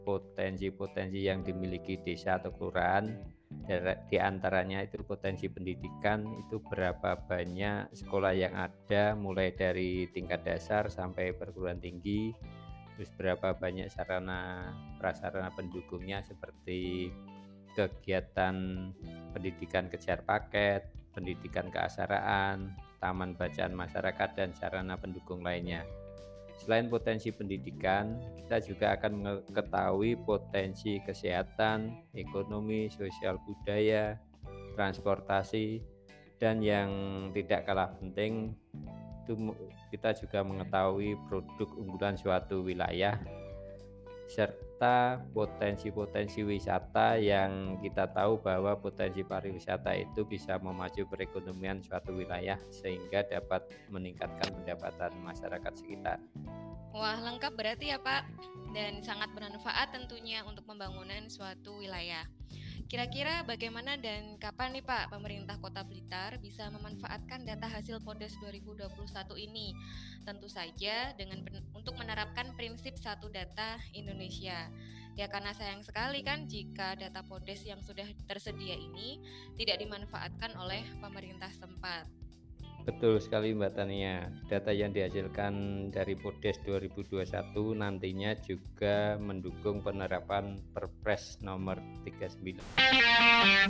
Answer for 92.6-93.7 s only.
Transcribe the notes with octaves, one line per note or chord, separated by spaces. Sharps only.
C4
C4
A#3
A#3
G3